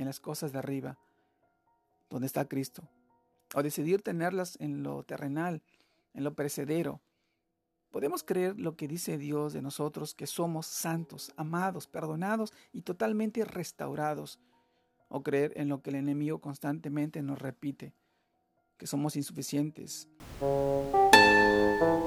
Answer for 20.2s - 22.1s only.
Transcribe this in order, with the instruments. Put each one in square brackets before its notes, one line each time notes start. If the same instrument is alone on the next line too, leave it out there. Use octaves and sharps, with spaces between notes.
[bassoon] C#3
G4
[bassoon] G#2 [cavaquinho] A5
[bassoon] E3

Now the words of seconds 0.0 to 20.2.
las cosas de arriba, donde está Cristo, o decidir tenerlas en lo terrenal, en lo perecedero. Podemos creer lo que dice Dios de nosotros, que somos santos, amados, perdonados y totalmente restaurados o creer en lo que el enemigo constantemente nos repite, que somos insuficientes,